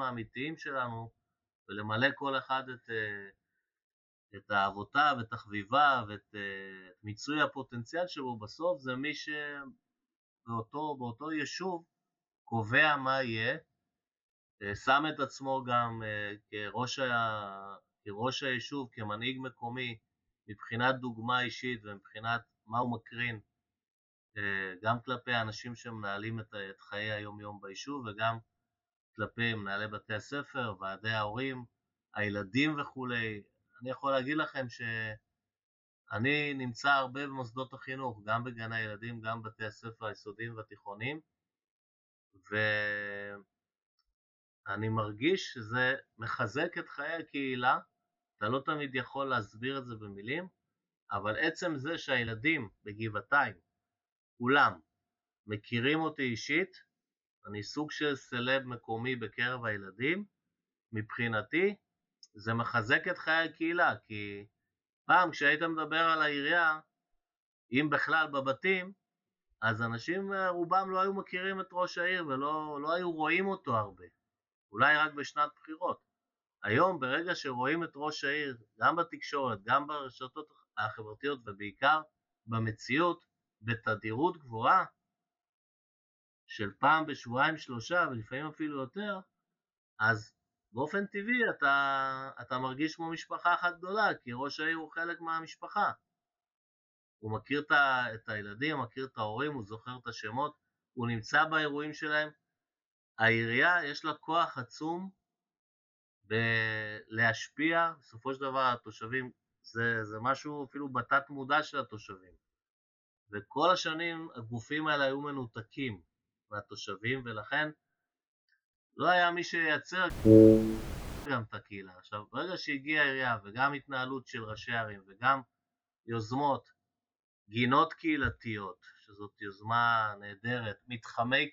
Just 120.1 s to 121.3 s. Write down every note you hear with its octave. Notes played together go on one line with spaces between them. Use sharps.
A2